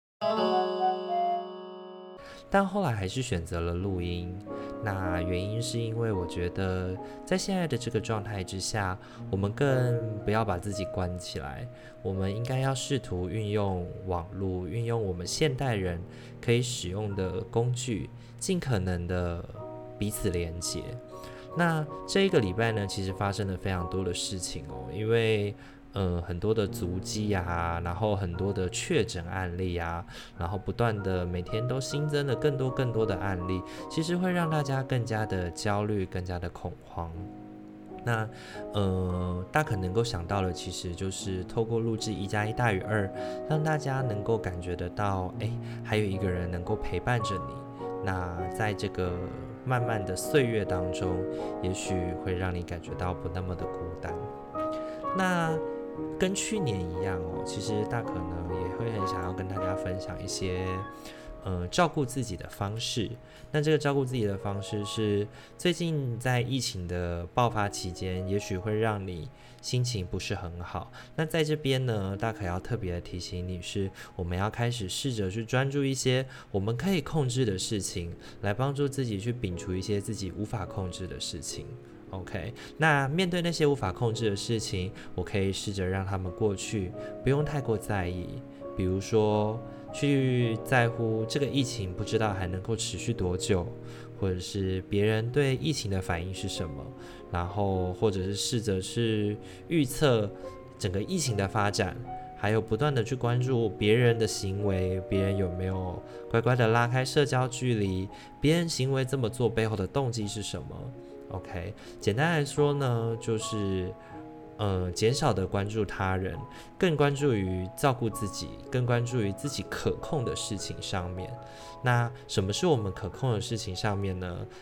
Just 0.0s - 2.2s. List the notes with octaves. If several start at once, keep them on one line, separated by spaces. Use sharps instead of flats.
G#3 E5
A3
F#3 G#3
F#5
F#5
F5